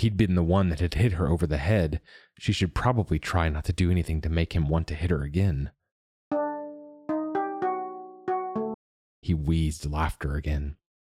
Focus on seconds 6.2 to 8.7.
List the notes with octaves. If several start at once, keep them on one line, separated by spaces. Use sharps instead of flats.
D4
D#4
G4
F#4
F#4
A3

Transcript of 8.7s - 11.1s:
He wheezed laughter again.